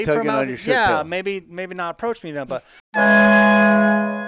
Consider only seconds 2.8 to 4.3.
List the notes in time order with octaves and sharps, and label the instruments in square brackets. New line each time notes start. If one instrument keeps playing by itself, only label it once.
[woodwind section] C#3 E3 G#3 [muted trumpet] G#5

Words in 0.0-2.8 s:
away tugging from on out, your shirt yeah, tail. maybe maybe not approach me then, but